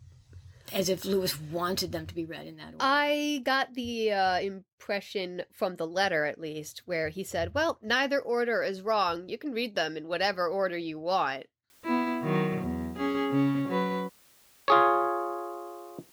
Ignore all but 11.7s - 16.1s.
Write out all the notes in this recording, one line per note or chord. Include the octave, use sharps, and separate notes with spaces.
B3 E4
D#3 F#3
E2
C#4 G#4
C#3 C#4
F#3 B4
F4 G#4 C#5